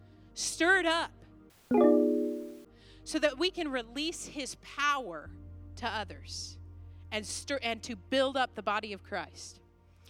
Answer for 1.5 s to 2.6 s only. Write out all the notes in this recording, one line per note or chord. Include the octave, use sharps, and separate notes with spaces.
B3 D#4 F4 G#4 D5